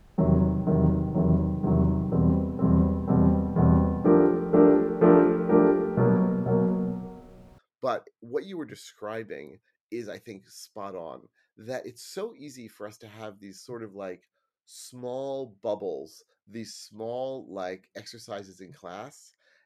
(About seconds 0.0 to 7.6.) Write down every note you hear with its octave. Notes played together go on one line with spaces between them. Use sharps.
E2 C3 D#3 F#3
E2 C3 D#3 F#3
E2 C3 D#3 F#3
E2 C3 D#3 F#3
E2 B2 G3 C4
E2 B2 G3 C4
E2 B2 G3 C4
E2 B2 G3 C4
F3 A3 D4 G4 A#4
F3 A3 D4 G4 A#4
F3 A3 D4 G4 A#4
F3 A3 D4 G4 A#4
B2 F#3 A#3
B2 F#3 A#3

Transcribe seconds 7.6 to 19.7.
but what you were describing is, I think, spot on. That it's so easy for us to have these sort of like small bubbles, these small like exercises in class